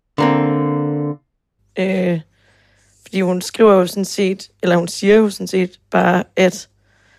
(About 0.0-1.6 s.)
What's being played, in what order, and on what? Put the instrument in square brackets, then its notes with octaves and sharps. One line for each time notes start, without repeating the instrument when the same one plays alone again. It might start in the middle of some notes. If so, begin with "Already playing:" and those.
[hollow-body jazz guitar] D3 A#3 C4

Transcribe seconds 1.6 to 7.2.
øh, fordi hun skriver jo sådan set, eller hun siger jo sådan set bare, at